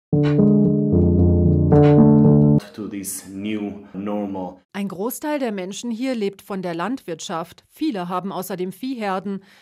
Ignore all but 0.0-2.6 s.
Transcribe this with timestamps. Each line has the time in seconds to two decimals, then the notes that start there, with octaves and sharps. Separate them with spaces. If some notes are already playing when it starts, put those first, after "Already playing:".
0.13 D3
0.38 G#3
0.65 G#3
0.92 F2
1.18 F2
1.45 D3
1.72 D3
1.98 A3
2.24 D3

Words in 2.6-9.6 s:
Ein Großteil der Menschen hier lebt von der Landwirtschaft. Viele haben außerdem Viehherden,